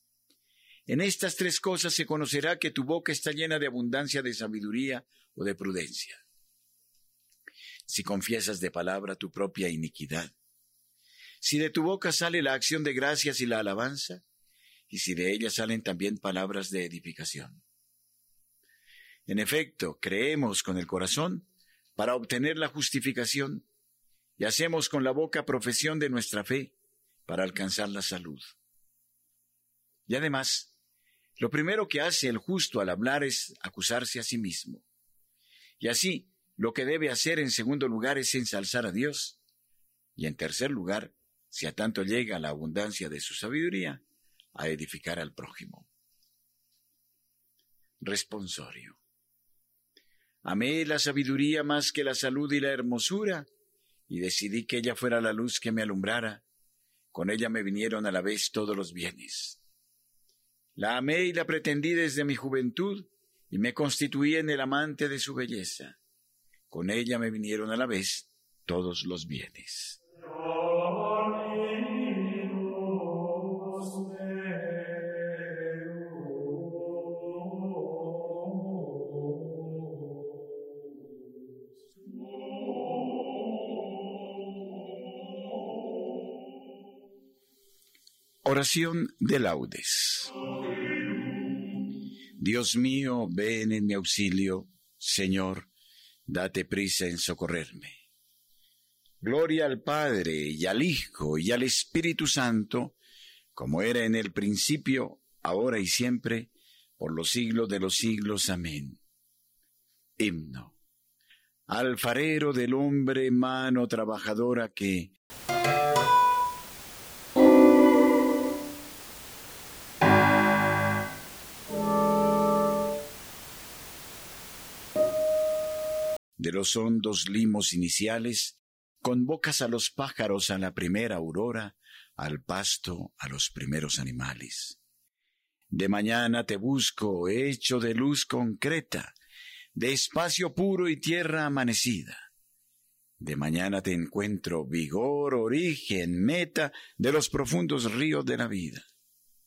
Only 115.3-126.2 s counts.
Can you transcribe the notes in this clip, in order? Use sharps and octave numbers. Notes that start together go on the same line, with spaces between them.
F4
D3
B4
C4 D4 D#4 F#4 B4
G#1
A1 G#3 A4 D5
D#5